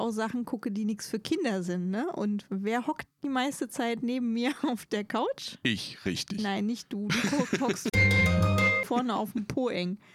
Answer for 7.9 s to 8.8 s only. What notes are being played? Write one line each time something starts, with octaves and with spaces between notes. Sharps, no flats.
G2 C5
F2 C5
D#5
G2
D#6
C5